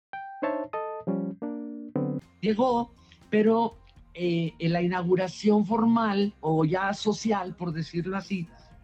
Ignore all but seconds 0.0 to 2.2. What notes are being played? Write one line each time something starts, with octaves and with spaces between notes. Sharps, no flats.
G5
D4 D#4 C5 C#5 E5 A5
A4 D#5 A5 D#6
F3 G3 C#4
A#3 D4
D3 F#3 B3 C4